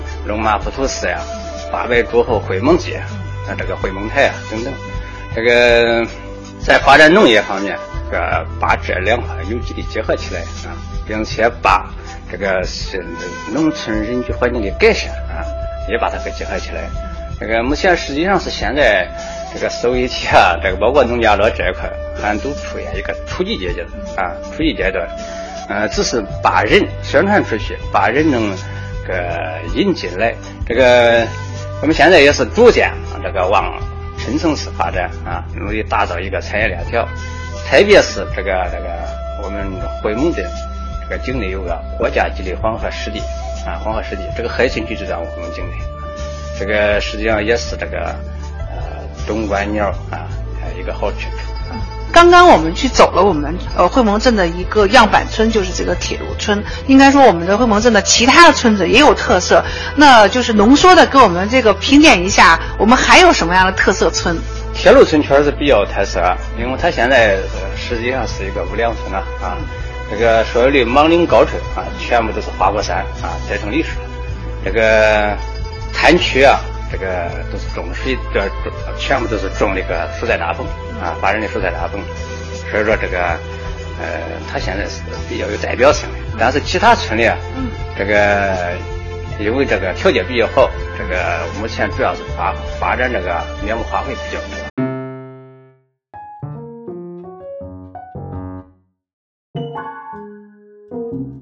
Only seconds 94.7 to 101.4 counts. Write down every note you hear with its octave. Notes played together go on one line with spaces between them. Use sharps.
C3
G#5
D3
A#3
F3
F#4
C#5
F#2
F#5
F#1
F#2
D3 B3 A#4 F5 F#7
G#5 A5 C6 C#6 F#6 G#6
G#3
A#3 B3
C#2 C3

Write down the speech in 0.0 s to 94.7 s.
龙马普土寺呀、八百诸侯会盟街啊，这个会盟台啊等等。这个在发展农业方面，呃，把这两块有机的结合起来啊，并且把这个是农村人居环境的改善啊，也把它给结合起来。这个目前实际上是现在这个收益体啊，这个包括农家乐这一块，还都处于一个初级阶段啊，初级阶段。呃，只是把人宣传出去，把人能个引进来。这个我们现在也是逐渐这个往深层次发展啊，努力打造一个产业链条。特别是这个这个我们惠蒙镇这个境内有个国家级的黄河湿地啊，黄河湿地这个核心区就在我们境内。这个实际上也是这个呃东观鸟啊一个好去处。刚刚我们去走了我们呃会盟镇的一个样板村，就是这个铁路村。应该说我们的会盟镇的其他的村子也有特色，那就是浓缩的给我们这个评点一下，我们还有什么样的特色村？铁路村确实是比较特色，因为它现在实际上是一个无梁村啊啊，这个所有的莽岭高处啊，全部都是花果山啊，栽成绿树，这个滩区啊。这个都是种水的，全部都是种那个蔬菜大棚啊，发展的蔬菜大棚，所以说这个呃，它现在是比较有代表性的。但是其他村里啊，这个因为这个条件比较好，这个目前主要是发发展这个苗木花卉比较多